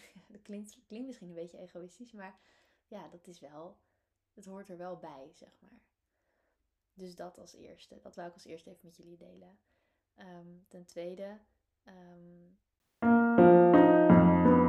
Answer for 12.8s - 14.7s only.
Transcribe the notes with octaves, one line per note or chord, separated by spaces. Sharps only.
A#3
F3
D#4
F2
B3